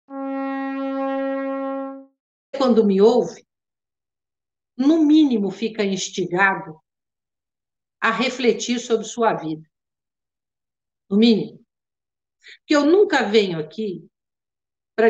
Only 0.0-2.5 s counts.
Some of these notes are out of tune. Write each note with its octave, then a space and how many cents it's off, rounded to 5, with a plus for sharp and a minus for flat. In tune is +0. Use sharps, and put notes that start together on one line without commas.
C#4 -40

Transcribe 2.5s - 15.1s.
quando me ouve, no mínimo, fica instigado a refletir sobre sua vida. No mínimo. Porque eu nunca venho aqui para